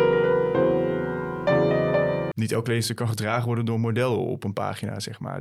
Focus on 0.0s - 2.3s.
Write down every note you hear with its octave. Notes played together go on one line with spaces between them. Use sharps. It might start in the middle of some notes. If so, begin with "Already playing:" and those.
Already playing: E2 C#3 F#3 A#4 B4
A#4
B4
E2 C#3 F#3 C5
E2 C#3 F#3 D5
D#5
D5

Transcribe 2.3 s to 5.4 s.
Niet elk kledingsstuk kan gedragen worden door een model op een pagina, zeg maar.